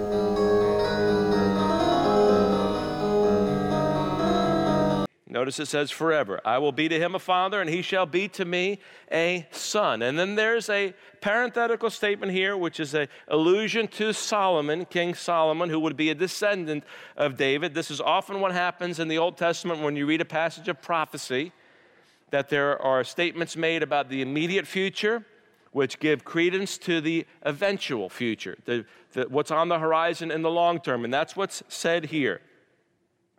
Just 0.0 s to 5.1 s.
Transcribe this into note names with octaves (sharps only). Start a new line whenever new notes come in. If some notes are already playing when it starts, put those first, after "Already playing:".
Already playing: G#2 D#5
G3
G#2 C#5
D#3
A#4
G#2 B4
G3
G2 A#4
D#3 D#4
E4
B3 F4
C#4
G#3 C4
B3
G2 C4
D#3 D4
B3
G#3
G2
D3
G2 D#4
F#3
G2 E4
F4
E4
D3
G2 D#4
D4